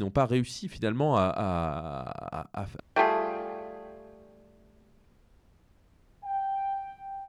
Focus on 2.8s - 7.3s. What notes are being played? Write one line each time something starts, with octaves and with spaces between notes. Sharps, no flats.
G3 A3 F4 G#4
G5